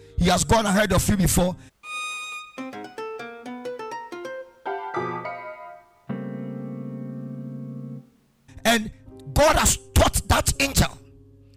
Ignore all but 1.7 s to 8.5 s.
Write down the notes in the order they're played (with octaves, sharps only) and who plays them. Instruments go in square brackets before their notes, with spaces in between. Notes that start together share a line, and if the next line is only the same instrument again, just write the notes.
[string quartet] D#6
[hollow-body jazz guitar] C4
G#2
F#5
A4
A#3
B3
B4
A4
A#5
F4
C5
[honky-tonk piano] G4 F5 F#5 A5 B5 G6
F2 B2 G#4 A5 D6 B6
D#5 F5 B5 C#7
[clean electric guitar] C#3 G3 A3 A#3 C4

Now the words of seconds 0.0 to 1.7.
He has gone ahead of you before,